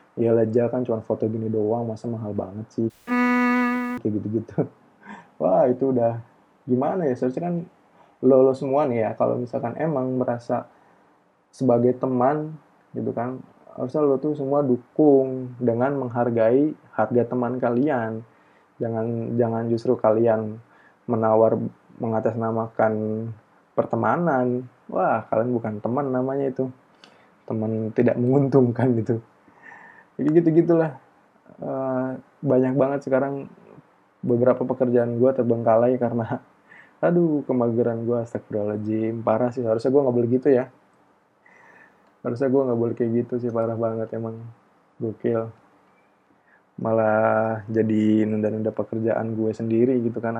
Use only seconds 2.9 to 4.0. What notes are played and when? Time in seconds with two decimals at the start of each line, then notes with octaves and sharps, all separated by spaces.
3.09 B3